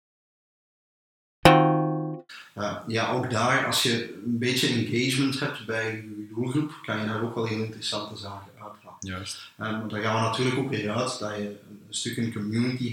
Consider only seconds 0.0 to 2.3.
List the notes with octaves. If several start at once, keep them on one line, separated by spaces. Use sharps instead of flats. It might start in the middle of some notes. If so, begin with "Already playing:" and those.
D#3 C4 F4 F#4